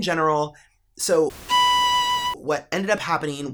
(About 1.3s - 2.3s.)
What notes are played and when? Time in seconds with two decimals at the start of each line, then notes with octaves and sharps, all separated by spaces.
1.50 B5